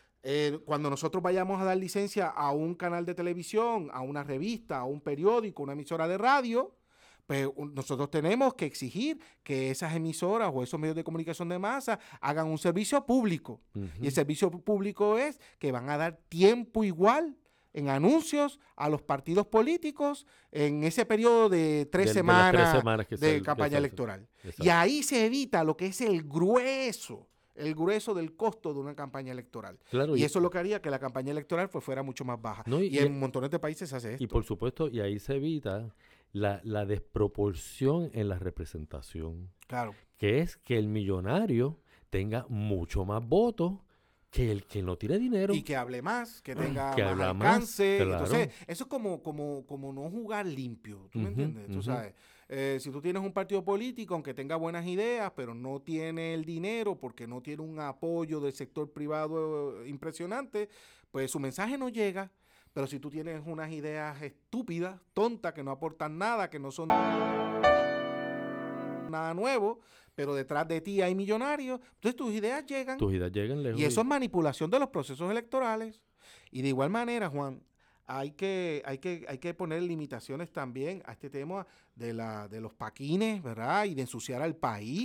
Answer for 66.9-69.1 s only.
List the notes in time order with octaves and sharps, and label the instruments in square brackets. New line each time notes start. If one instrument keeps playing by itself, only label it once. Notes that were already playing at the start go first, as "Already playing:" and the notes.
Already playing: [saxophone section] A2 E3 A3 C#4 [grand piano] F#5 A5
[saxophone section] C#3 F#3 B3 E4 [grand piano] D5 F#5